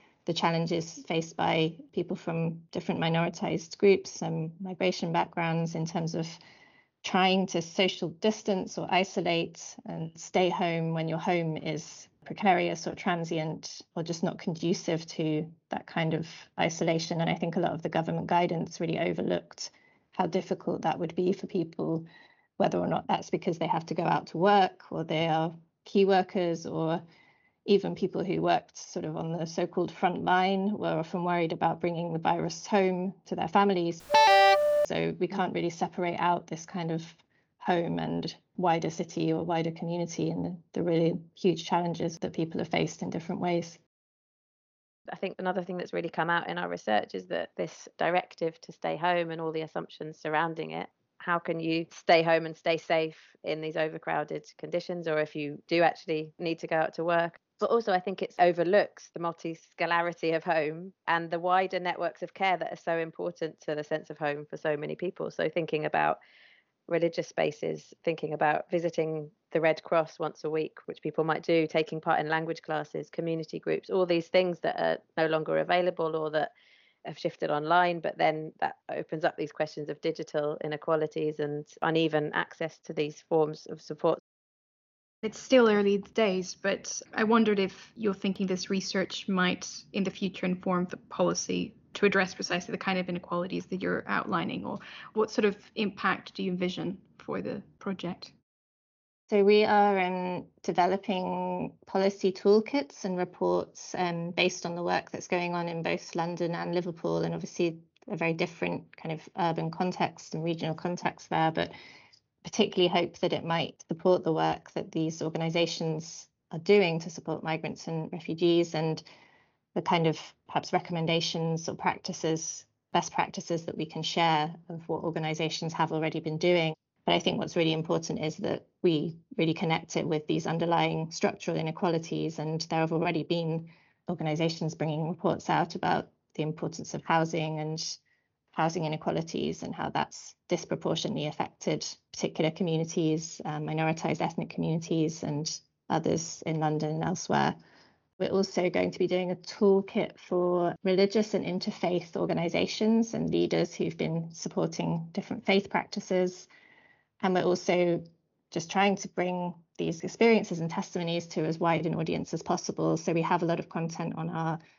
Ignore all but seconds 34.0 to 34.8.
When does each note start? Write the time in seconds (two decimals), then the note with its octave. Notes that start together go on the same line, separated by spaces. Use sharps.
34.10 A4 D5
34.27 G4 D5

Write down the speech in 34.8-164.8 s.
So we can't really separate out this kind of home and wider city or wider community and the, the really huge challenges that people have faced in different ways. I think another thing that's really come out in our research is that this directive to stay home and all the assumptions surrounding it how can you stay home and stay safe in these overcrowded conditions or if you do actually need to go out to work but also I think it overlooks the multi-scalarity of home and the wider networks of care that are so important to the sense of home for so many people. So thinking about religious spaces, thinking about visiting the Red Cross once a week, which people might do, taking part in language classes, community groups, all these things that are no longer available or that have shifted online, but then that opens up these questions of digital inequalities and uneven access to these forms of support. It's still early days, but I wondered if you're thinking this research might in the future inform the policy to address precisely the kind of inequalities that you're outlining, or what sort of impact do you envision for the project? So we are um, developing policy toolkits and reports um, based on the work that's going on in both London and Liverpool, and obviously a very different kind of urban context and regional context there. But particularly hope that it might support the work that these organisations are doing to support migrants and refugees, and the kind of perhaps recommendations or practices, best practices that we can share of what organisations have already been doing but I think what's really important is that we really connect it with these underlying structural inequalities. And there have already been organizations bringing reports out about the importance of housing and housing inequalities and how that's disproportionately affected particular communities, um, minoritized ethnic communities, and others in London and elsewhere. We're also going to be doing a toolkit for religious and interfaith organizations and leaders who've been supporting different faith practices and we're also just trying to bring these experiences and testimonies to as wide an audience as possible. So we have a lot of content on our